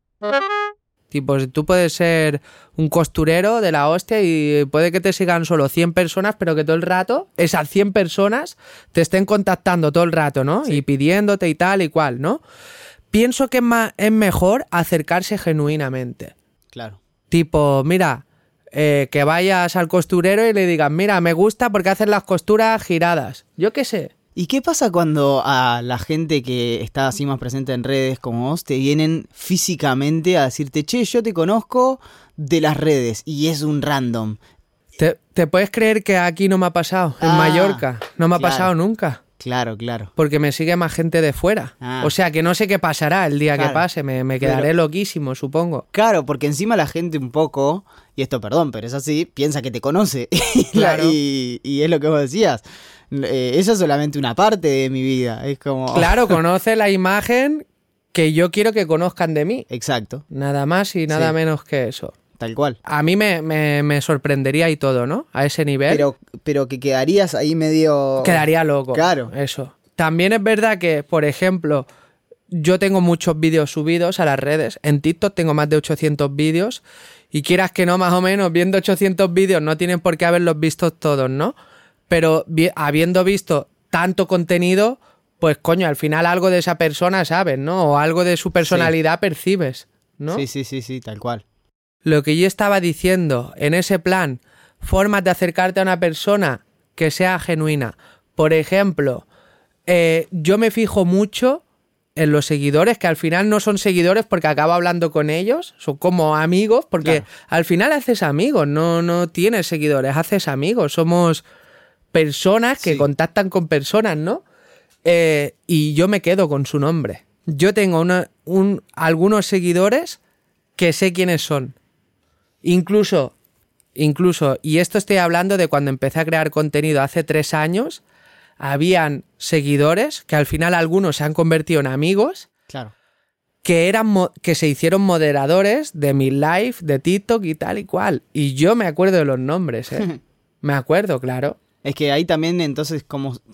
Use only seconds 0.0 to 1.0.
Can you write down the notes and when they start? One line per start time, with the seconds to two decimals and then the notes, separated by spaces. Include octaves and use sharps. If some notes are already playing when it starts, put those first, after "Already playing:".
0.23 G#3
0.31 C#4
0.40 G4
0.49 G#4